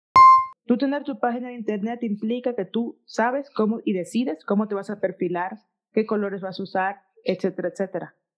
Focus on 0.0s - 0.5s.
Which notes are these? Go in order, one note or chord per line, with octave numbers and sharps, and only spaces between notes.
C6